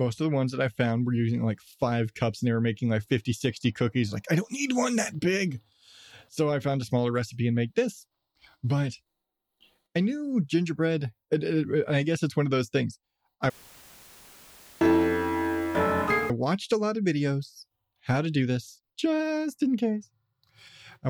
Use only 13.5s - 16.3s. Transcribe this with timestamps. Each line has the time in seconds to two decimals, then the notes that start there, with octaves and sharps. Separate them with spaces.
14.81 F2 C#4 E4 G4 A4
15.75 F1 F#2 A4 D5
16.08 D3 A#3 G#4 D#6 C7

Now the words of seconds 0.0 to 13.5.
most of the ones that I found were using like five cups and they were making like 50, 60 cookies. Like, I don't need one that big. So I found a smaller recipe and make this. But I knew gingerbread. I guess it's one of those things. I